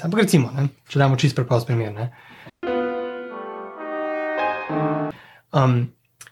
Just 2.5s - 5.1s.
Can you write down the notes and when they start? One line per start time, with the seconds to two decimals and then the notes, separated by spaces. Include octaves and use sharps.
2.63 B3 F4
3.30 G3 A3 C#6
3.77 D#4 F#4 G4
4.38 C5 G#5
4.69 D3 D#3 A3 D#4 F#4